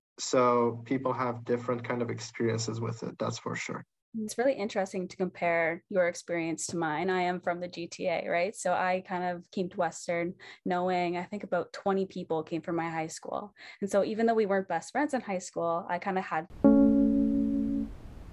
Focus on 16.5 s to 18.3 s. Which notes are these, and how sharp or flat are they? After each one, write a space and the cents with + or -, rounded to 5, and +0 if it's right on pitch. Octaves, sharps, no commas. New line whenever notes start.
A3 +0 C#4 +10